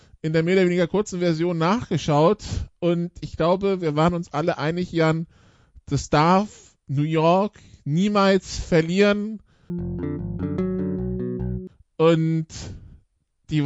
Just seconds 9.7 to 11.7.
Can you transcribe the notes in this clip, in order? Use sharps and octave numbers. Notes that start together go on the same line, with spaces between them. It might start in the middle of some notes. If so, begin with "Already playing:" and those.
Already playing: F3
F1
F2 D3
G#1
F#2 D3
G#1 F#3
F#2 D3
B1
B2
B1